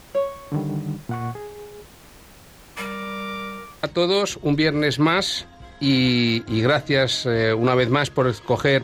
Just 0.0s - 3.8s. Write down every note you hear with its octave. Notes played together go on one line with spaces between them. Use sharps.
C#5
D3 D#3 G3
A#2 F#5 C#6
G#4
G3 A#4 D6